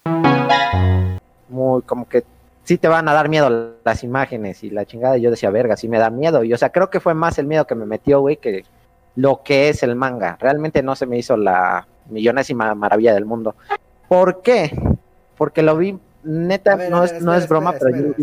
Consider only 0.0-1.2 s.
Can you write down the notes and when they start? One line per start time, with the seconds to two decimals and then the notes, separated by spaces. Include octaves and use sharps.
0.06 E3
0.24 C#3 B3 C#4 G#5
0.49 F5 G#5 B5 A6 A#6
0.73 F#2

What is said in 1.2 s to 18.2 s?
muy, como que sí te van a dar miedo las imágenes y la chingada. Y yo decía, verga, sí me da miedo. Y o sea, creo que fue más el miedo que me metió, güey, que lo que es el manga. Realmente no se me hizo la millonésima maravilla del mundo. ¿Por qué? Porque lo vi, neta, ver, no, es, no es broma, espera, pero yo lo vi